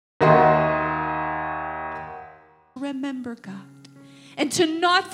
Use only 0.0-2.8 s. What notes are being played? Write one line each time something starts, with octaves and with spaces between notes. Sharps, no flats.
D#2 D#3 F#4 D#5 E5 C6